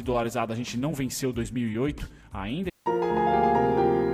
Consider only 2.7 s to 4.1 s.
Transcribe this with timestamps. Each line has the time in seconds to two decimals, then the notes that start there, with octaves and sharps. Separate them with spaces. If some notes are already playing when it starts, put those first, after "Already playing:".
2.86 F3 A#4 A#5
3.02 G#4 G#5
3.09 D2
3.16 G#4 G#5
3.27 F5
3.31 A#3 G4 G5
3.43 G#4 G#5
3.54 C3 A#4 A#5
3.77 F3 G4 G5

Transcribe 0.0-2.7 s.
dolarizado, a gente não venceu 2008 ainda,